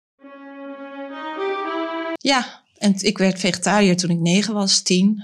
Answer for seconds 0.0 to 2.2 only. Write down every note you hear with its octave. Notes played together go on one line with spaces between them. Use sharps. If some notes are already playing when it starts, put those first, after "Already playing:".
C#4
C#4
D#4
G4
E4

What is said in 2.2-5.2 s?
Ja, en ik werd vegetariër toen ik negen was, tien.